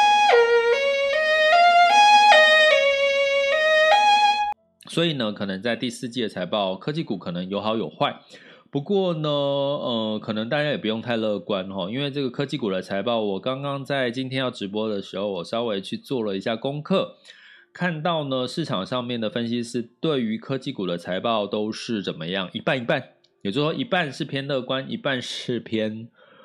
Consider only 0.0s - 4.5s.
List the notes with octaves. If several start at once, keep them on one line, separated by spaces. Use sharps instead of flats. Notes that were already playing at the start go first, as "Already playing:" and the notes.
Already playing: G#5
A#4
C#5
D#5
F5
G#5
D#5
C#5
D#5
G#5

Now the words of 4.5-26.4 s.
所以呢，可能在第四季的财报，科技股可能有好有坏。不过呢，呃，可能大家也不用太乐观哈，因为这个科技股的财报，我刚刚在今天要直播的时候，我稍微去做了一下功课，看到呢，市场上面的分析师对于科技股的财报都是怎么样，一半一半，也就是说一半是偏乐观，一半是偏